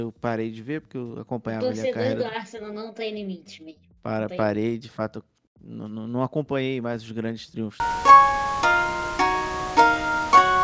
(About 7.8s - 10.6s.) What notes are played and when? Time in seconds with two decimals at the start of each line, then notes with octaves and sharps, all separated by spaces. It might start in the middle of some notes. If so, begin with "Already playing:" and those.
Already playing: A#4 F#5 A#5
8.05 C#5 G#5 C#6
8.63 F4 A#4 D#5
9.19 D#4 F#4 C#5
9.77 D#4 A#4 F5
10.33 F#4 C#5 F#5 C#6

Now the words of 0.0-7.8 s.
Eu parei de ver porque eu acompanhava ali a carreira. O do Arsenal não tem limite mesmo. Para, parei, de fato, não, não, acompanhei mais os grandes triunfos